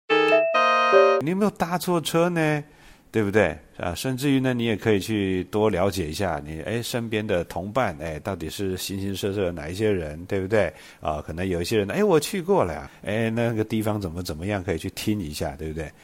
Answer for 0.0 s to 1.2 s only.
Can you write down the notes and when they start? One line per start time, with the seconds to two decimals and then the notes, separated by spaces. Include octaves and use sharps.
0.10 D#3 G#4 A4
0.28 E5 E7
0.54 A#3 C5 D#5
0.92 G4 C#5 D5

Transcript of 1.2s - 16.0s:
你有没有搭错车呢？对不对啊？甚至于呢，你也可以去多了解一下你哎身边的同伴哎，到底是形形色色哪一些人，对不对啊？可能有一些人哎，我去过了呀，哎，那个地方怎么怎么样，可以去听一下，对不对？